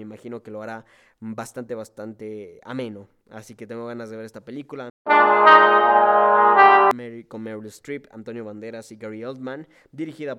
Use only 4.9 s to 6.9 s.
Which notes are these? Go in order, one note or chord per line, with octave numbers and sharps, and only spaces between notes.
A#2 G#3 D4
D#4
A#2 G#3
D3 G3 G4